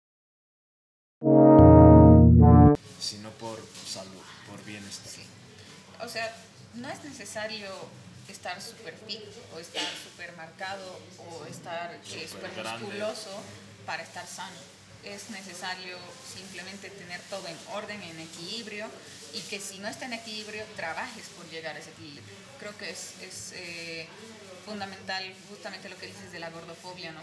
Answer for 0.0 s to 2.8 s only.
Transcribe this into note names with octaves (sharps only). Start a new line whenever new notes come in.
C#3 A#3 D#4
E2 A#2
D3